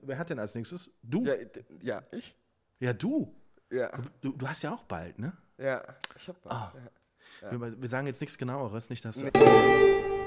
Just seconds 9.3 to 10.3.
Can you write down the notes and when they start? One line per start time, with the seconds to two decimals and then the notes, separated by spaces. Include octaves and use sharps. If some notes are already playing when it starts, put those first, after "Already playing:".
9.35 G4
9.41 A4
9.46 G4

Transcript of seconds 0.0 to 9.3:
Wer hat denn als nächstes? Du? Ja, ja ich? Ja, du. Ja. Du, du hast ja auch bald, ne? Ja, ich hab bald. Oh. Ja. Ja. Wir, wir, sagen jetzt nichts genaueres, nicht, dass du nee.